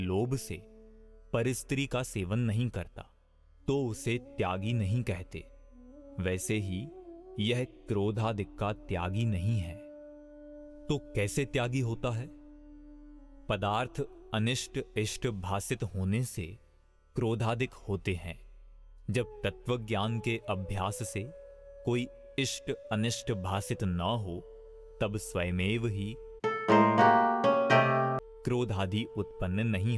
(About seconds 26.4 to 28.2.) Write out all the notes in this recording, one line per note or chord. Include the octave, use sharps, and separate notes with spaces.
A4
A2 G#3 A#4 C5
A#3 F#4 G4
C#4
C3 A3 G4 D#5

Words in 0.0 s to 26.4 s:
लोभ से परिस्त्री का सेवन नहीं करता तो उसे त्यागी नहीं कहते। वैसे ही यह क्रोधादिक का त्यागी नहीं है। तो कैसे त्यागी होता है? पदार्थ अनिष्ट इष्ट भाषित होने से क्रोधादिक होते हैं। जब तत्व ज्ञान के अभ्यास से कोई इष्ट अनिष्ट भाषित न हो, तब स्वयमेव ही